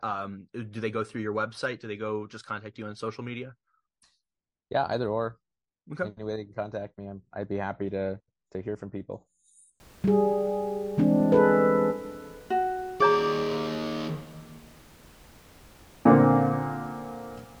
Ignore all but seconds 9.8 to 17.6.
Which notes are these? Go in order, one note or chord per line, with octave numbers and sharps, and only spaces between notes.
G3 G#4
E3 G#3 C4 D4
G#4 A4 B4
F#4
D#2 G#4 C#5 D5 A#5
A#2 D3 A#3 C4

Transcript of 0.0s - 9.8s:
um, do they go through your website? Do they go just contact you on social media? Yeah, either or. Okay. Any way they can contact me, I'm, I'd be happy to to hear from people.